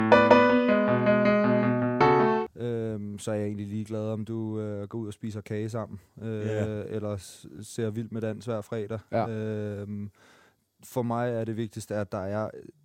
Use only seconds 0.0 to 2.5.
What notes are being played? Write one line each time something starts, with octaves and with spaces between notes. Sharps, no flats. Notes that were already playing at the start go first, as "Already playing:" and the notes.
Already playing: A2
B3 B4 D5
B3 B4 D5
B3
G#3
B2
G#3
G#3
B2
B2
B2
C#3 F#4 A4
A3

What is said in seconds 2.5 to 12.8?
Øhm, så er jeg egentlig ligeglad, om du øh, går ud og spiser kage sammen, øh, Ja. eller ser vild med dans hver fredag. Ja. Øhm, for mig er det vigtigste, at der er øh,